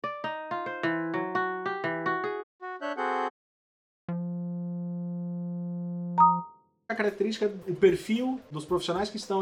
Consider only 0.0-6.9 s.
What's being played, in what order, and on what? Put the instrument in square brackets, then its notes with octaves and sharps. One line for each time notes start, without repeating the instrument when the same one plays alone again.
[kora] D5
D#4
F4
C5
E3
F#3
F#4
G4
E3
F#4
G#4
[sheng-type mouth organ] F#4
D4 C#5 E5 F#6 G6
C4 F#4 G#4 A4 F#5 G6
[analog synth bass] F3
[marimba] A#5 D#6